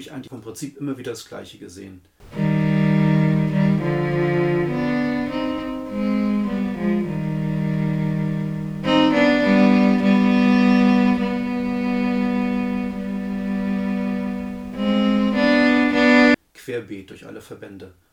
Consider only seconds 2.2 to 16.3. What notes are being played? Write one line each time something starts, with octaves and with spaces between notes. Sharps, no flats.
D#3 G3
D#3 G3
D3 F3
B3 D4
C4 D#4
G#3 C4
G3 B3
F3 G#3
D#3 G3
C4 D#4
B3 D4
G3 B3
G3 B3
G3 B3
G3 B3
G#3 C4
B3 D4
B3 D4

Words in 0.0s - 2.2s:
ich eigentlich vom Prinzip immer wieder das Gleiche gesehen.